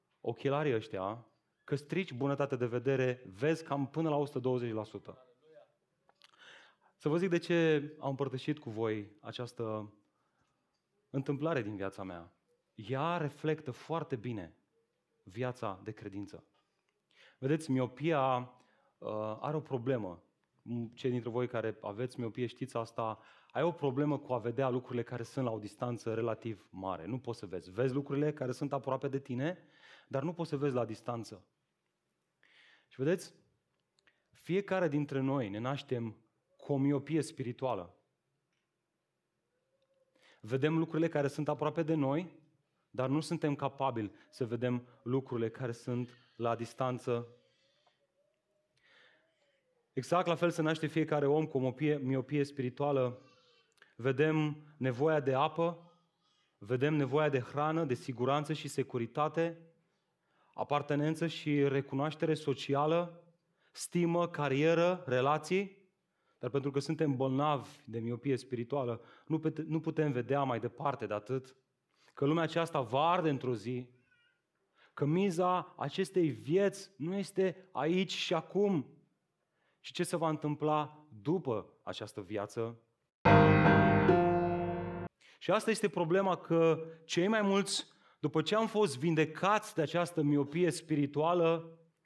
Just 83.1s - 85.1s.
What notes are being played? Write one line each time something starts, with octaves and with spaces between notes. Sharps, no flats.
G#1 G2 D#3
G#1 G2 D#3
F3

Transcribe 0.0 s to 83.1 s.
ochelarii ăștia, că strici bunătate de vedere, vezi cam până la 120%. Să vă zic de ce am împărtășit cu voi această întâmplare din viața mea. Ea reflectă foarte bine viața de credință. Vedeți, miopia uh, are o problemă. Cei dintre voi care aveți miopie știți asta, ai o problemă cu a vedea lucrurile care sunt la o distanță relativ mare. Nu poți să vezi. Vezi lucrurile care sunt aproape de tine, dar nu poți să vezi la distanță. Și vedeți, fiecare dintre noi ne naștem cu o miopie spirituală. Vedem lucrurile care sunt aproape de noi, dar nu suntem capabili să vedem lucrurile care sunt la distanță. Exact la fel se naște fiecare om cu o miopie, miopie spirituală. Vedem nevoia de apă, vedem nevoia de hrană, de siguranță și securitate, apartenență și recunoaștere socială, stimă, carieră, relații, dar pentru că suntem bolnavi de miopie spirituală, nu, nu putem vedea mai departe de atât că lumea aceasta va arde într-o zi, că miza acestei vieți nu este aici și acum, și ce se va întâmpla după această viață.